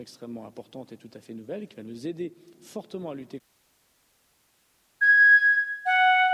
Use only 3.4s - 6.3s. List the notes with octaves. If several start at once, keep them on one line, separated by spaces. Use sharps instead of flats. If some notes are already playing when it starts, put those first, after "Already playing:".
G#6
F#5